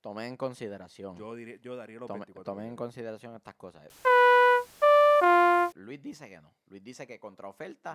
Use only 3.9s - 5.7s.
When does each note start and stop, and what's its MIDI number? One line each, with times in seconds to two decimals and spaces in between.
4.06 4.59 71
4.82 5.19 74
5.21 5.65 65